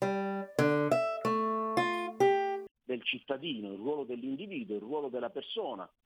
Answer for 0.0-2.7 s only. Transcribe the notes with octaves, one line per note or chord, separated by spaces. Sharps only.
G3
D3
E5
A3
F4
G4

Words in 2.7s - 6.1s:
del cittadino, il ruolo dell'individuo, il ruolo della persona,